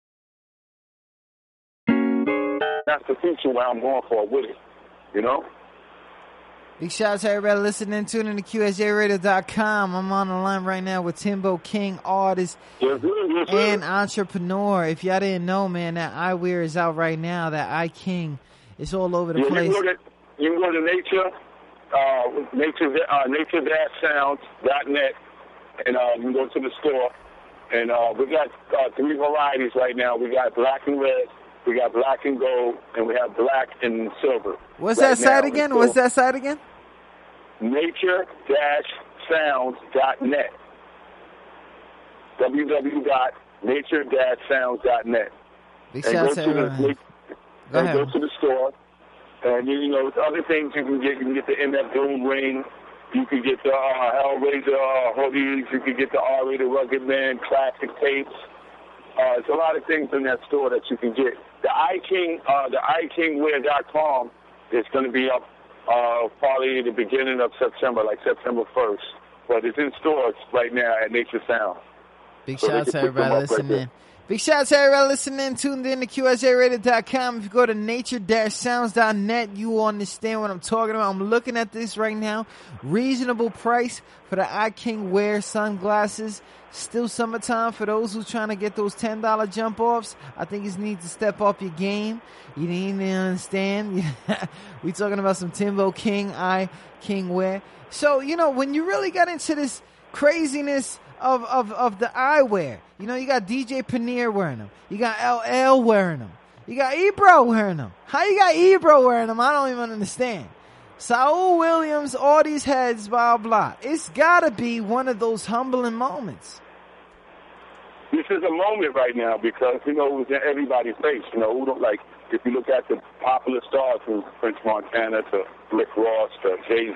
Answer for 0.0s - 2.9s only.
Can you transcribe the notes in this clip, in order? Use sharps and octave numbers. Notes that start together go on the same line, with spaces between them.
A#3 C#4 F#4
D4 G#4 C5 C#5
A4 D#5 F#5 G5